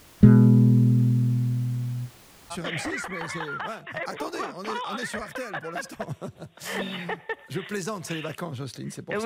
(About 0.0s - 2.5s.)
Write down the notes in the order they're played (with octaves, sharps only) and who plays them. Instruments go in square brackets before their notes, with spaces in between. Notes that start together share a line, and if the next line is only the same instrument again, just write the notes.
[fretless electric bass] B2 G#3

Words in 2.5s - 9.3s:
sur M6, mais c'est. ouais. Attendez, on est, on est sur RTL pour l'instant. Je plaisante, c'est les vacances, Jocelyne, c'est pour ça.